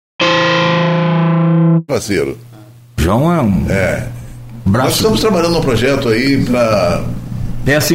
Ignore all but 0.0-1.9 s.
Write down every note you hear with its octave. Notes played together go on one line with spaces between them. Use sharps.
E3 C5